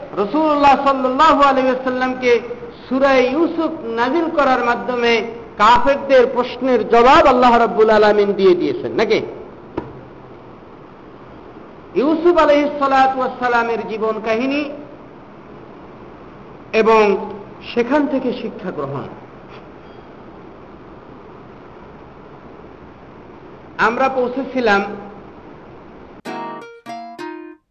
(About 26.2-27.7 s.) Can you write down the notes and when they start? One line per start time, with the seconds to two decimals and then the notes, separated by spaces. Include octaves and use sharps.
26.25 D#3 G#3 A#3 C4 E4 F#4
26.61 A#4
26.86 A#3 E4 F5
27.19 D#4 F4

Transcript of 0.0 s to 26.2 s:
রসুল্লাহ সাল্লাহ আলহিসাল্লামকে সুরাই ইউসুফ নাজিল করার মাধ্যমে কাফেরদের প্রশ্নের জবাব আল্লাহ রব্বুল আলমিন দিয়ে দিয়েছেন, নাকি? ইউসুফ আলহিসালামের জীবন কাহিনী এবং সেখান থেকে শিক্ষা গ্রহণ। আমরা পৌঁছেছিলাম